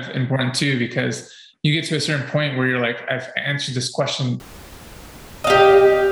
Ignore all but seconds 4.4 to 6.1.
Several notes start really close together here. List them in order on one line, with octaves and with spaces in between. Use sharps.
D#5 F5 G4